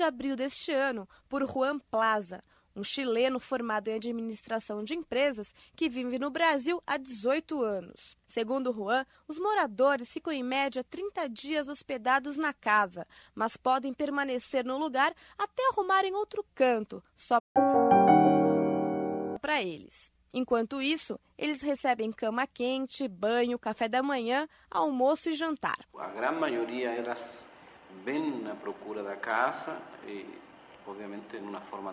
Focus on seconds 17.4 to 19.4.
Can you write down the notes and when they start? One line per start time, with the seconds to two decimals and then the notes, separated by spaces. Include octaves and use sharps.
17.56 C#4 G5
17.74 A#3 F#5
17.91 G3 G5
18.08 D#3 F#5
18.25 C#4
18.42 A#3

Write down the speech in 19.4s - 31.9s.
para eles. Enquanto isso, eles recebem cama quente, banho, café da manhã, almoço e jantar. A grande maioria elas vêm na procura da casa, e, obviamente uma forma